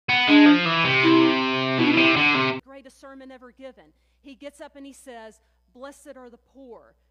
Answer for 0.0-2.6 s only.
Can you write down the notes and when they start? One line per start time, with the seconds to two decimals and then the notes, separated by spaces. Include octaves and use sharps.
0.09 B3
0.28 G#3 D4
0.46 F3
0.65 E3
0.84 C3
1.03 E4
1.78 B2 E4
1.85 D4
1.92 C3 E4
2.16 D3
2.34 C3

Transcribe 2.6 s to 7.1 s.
greatest sermon ever given? He gets up and he says, Blessed are the poor,